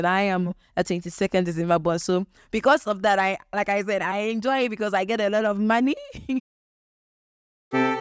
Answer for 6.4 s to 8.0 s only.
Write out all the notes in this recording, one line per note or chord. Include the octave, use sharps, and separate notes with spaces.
C3 G4 A4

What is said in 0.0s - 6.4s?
I am a 22nd December born. So because of that, I like I said, I enjoy it because I get a lot of money.